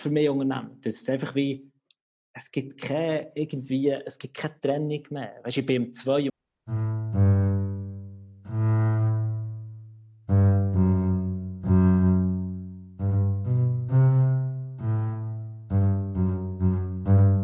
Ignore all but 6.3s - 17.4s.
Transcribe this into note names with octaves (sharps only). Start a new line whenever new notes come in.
A2
G2
A2
G2
F#2
F#2
G2
B2
C3
A2
G2
F#2
F#2
G2